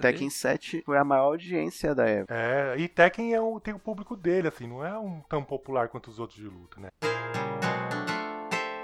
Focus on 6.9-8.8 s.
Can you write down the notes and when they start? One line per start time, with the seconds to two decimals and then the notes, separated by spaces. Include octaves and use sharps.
7.02 A#2 E4 G#4 A#4 C5 F5
7.34 C#3 G3
7.62 B2 F#3 G#3 C4 F#4
7.91 A3 D4
8.07 A3 F4 E5 F#5
8.51 G4 A4 C5 E5